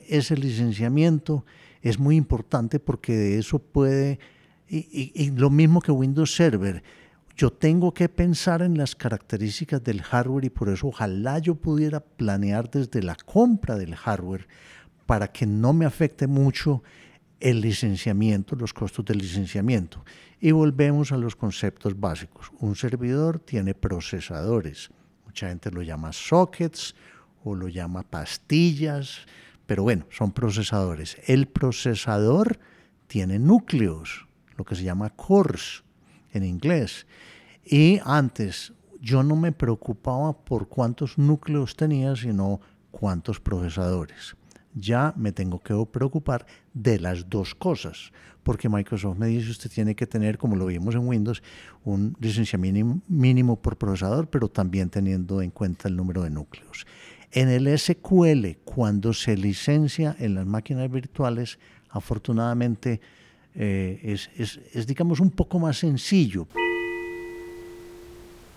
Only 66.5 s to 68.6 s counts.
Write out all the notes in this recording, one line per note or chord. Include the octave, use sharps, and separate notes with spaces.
F4 A4 A#5 B6 D#7 F#7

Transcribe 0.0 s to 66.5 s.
ese licenciamiento? Es muy importante porque de eso puede, y, lo mismo que Windows Server, yo tengo que pensar en las características del hardware y por eso ojalá yo pudiera planear desde la compra del hardware para que no me afecte mucho el licenciamiento, los costos del licenciamiento. Y volvemos a los conceptos básicos. Un servidor tiene procesadores. Mucha gente lo llama sockets o lo llama pastillas, pero bueno, son procesadores. El procesador tiene núcleos, lo que se llama cores en inglés. Y antes yo no me preocupaba por cuántos núcleos tenía, sino cuántos procesadores. Ya me tengo que preocupar de las dos cosas, porque Microsoft me dice usted tiene que tener, como lo vimos en Windows, un licenciamiento mínimo por procesador, pero también teniendo en cuenta el número de núcleos. En el SQL, cuando se licencia en las máquinas virtuales, afortunadamente eh, es, es, digamos, un poco más sencillo,